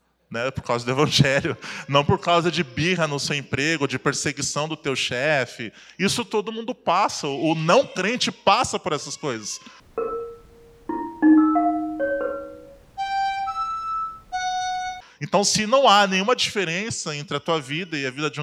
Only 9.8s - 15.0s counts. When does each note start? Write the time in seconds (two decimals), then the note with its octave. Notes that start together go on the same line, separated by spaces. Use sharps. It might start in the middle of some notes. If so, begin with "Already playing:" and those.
9.98 A#4
10.89 E4
11.22 D#4
11.38 E6
11.55 F5
12.00 C#5
12.21 B4
12.97 G5
13.47 E6
14.32 F#5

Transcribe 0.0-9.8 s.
Né, por causa do Evangelho, não por causa de birra no seu emprego, de perseguição do teu chefe. Isso todo mundo passa, o não crente passa por essas coisas.